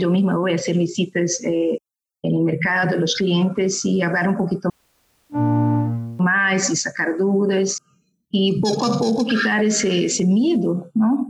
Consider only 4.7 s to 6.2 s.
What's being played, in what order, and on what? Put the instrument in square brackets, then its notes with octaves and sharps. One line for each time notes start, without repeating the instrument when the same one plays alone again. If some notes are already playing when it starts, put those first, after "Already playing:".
[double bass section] A#2 [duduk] D4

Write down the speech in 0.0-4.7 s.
Yo misma voy a hacer visitas en el mercado de los clientes y hablar un poquito